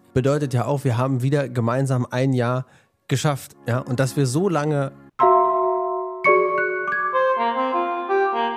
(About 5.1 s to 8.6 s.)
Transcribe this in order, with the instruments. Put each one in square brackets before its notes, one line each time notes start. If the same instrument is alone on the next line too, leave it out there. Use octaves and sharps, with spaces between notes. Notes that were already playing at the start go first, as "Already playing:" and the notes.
[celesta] F#4 E5 F5 A#5 C6 E6
F#4 G#4 D5 C#6 C#7
F#6
D6 G#6
[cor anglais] C5
A#3
C4
F4
G4
A#3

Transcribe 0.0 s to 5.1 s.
Bedeutet ja auch, wir haben wieder gemeinsam ein Jahr geschafft, ja, und dass wir so lange